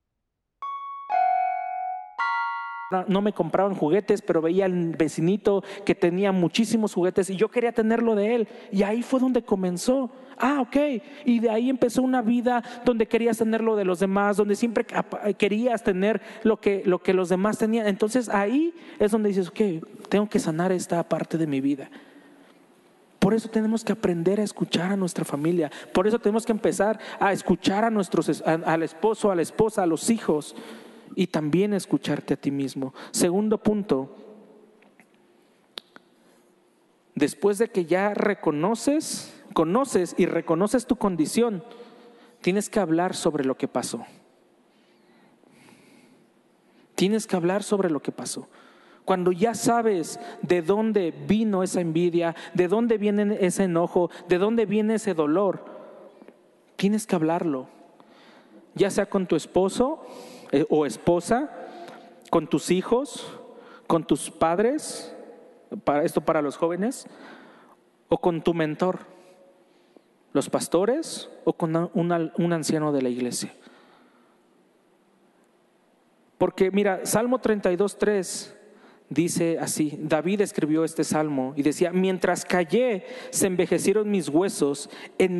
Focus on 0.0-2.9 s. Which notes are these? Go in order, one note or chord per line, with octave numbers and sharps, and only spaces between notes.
C#6
F5 F#5 G#5
A#5 C6 C#6 F6 B6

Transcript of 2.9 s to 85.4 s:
no me compraban juguetes, pero veía al vecinito que tenía muchísimos juguetes y yo quería tenerlo de él. Y ahí fue donde comenzó. Ah, ok. Y de ahí empezó una vida donde querías tener lo de los demás, donde siempre querías tener lo que, lo que los demás tenían. Entonces ahí es donde dices, ok, tengo que sanar esta parte de mi vida. Por eso tenemos que aprender a escuchar a nuestra familia. Por eso tenemos que empezar a escuchar a nuestros, al esposo, a la esposa, a los hijos y también escucharte a ti mismo. Segundo punto, después de que ya reconoces, conoces y reconoces tu condición, tienes que hablar sobre lo que pasó. Tienes que hablar sobre lo que pasó. Cuando ya sabes de dónde vino esa envidia, de dónde viene ese enojo, de dónde viene ese dolor, tienes que hablarlo. Ya sea con tu esposo eh, o esposa, con tus hijos, con tus padres, esto para los jóvenes, o con tu mentor, los pastores o con un anciano de la iglesia. Porque mira, Salmo 32, 3 dice así, David escribió este salmo y decía, mientras callé, se envejecieron mis huesos en